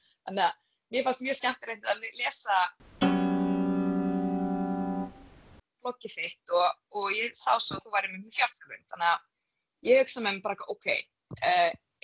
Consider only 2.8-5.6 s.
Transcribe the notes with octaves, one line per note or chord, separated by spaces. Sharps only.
F#3 G3 B3 C#4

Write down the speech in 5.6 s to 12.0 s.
bloggið þitt og, og ég sá svo að þú væri með mjög fjárfjörðun, þannig að ég hugsa með mér bara, ok, uh,